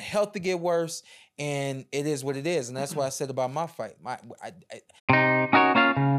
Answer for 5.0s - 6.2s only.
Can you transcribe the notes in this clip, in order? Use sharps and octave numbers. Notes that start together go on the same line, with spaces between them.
C3 D#4
C#4 D#4 F#4 A#4 C#5
A#3 C#4 F4 F5
C#3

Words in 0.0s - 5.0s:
health to get worse. And it is what it is, and that's what I said about my fight. My, I, I,